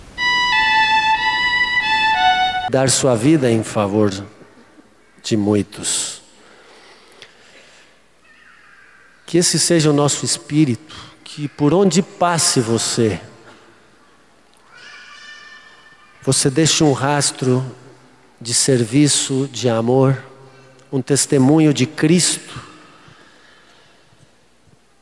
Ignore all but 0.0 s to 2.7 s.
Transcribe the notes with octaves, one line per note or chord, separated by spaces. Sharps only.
B5
A5
B5
A5
F#5